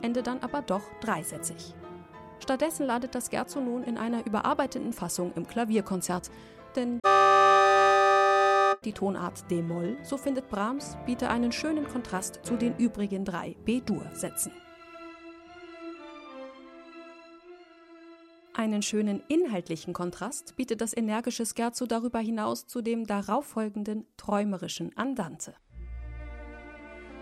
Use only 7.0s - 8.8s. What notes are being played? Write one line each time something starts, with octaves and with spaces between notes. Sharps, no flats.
G4 D5 D#6